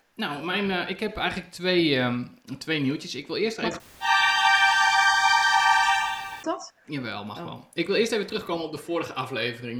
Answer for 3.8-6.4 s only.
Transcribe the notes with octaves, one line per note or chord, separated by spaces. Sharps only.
G5 A5 A#5 D6 G6